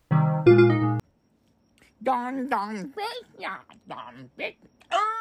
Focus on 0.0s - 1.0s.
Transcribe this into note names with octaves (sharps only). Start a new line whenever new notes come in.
C3 D#3 G3
A#2 G#3 F4
F4
D#4
A#2 G#3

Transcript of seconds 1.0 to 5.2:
どんどんピッや、どんぴっ。